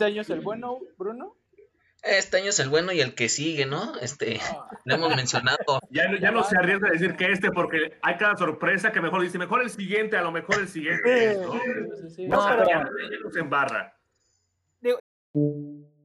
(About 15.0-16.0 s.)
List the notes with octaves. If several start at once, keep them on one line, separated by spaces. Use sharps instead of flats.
D3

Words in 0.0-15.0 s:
año es el bueno, Bruno? Este año es el bueno y el que sigue, ¿no? Este, lo hemos mencionado. Ya, ya no se arriesga a decir que este, porque hay cada sorpresa que mejor dice, mejor el siguiente, a lo mejor el siguiente. ¿no? no, pero ya, nos embarra. Digo,